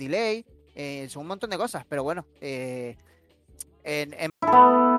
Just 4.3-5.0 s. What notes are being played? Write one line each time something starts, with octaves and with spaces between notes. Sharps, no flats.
E4
A4
B3